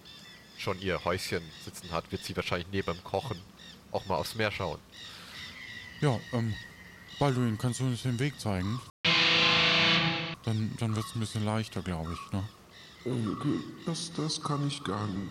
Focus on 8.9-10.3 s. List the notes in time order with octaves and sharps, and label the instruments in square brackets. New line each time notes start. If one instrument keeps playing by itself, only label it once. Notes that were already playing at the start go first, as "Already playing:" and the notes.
[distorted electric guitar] E3 C5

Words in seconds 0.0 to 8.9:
schon ihr Häuschen sitzen hat, wird sie wahrscheinlich neben dem Kochen auch mal aufs Meer schauen. Ja, ähm, Balduin, kannst du uns den Weg zeigen?